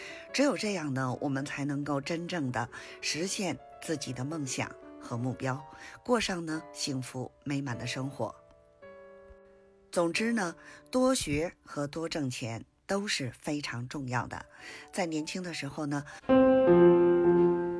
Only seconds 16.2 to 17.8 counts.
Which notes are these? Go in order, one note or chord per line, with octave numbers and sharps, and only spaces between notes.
C4
F3
F3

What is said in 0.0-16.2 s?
只有这样呢，我们才能够真正的实现自己的梦想和目标，过上呢幸福美满的生活。总之呢，多学和多挣钱。都是非常重要的。在年轻的时候呢，